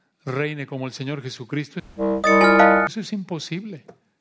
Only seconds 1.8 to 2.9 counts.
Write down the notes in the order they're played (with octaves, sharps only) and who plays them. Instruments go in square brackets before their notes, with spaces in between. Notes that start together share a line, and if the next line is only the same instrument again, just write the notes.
[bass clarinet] C2
[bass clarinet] C2 [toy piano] D#5 [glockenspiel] D#6 A6 C#7
[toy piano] E4 F4 [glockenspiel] G#5 F6
[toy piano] D#5 F5 A5 [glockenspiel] F#6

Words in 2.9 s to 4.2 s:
Eso es imposible,